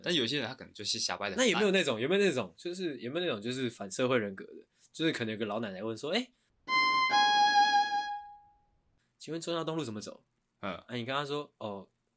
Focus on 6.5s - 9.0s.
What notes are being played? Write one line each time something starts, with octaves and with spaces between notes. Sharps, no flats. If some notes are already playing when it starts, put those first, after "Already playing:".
C6
G#5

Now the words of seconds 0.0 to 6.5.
但有些人他可能就是瞎掰的。那有没有那种有没有那种就是有没有那种就是反社会人格的？就是可能有个老奶奶问说：“哎，